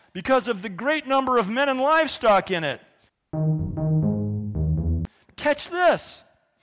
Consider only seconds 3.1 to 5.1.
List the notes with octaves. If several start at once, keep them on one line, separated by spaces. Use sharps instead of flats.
D#3
F#1
D#3
G#2
D#2
E2